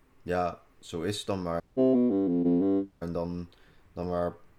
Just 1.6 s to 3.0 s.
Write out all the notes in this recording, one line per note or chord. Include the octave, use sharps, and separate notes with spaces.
C3
B2
G2
F2
F2
G2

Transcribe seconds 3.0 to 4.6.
En dan, dan maar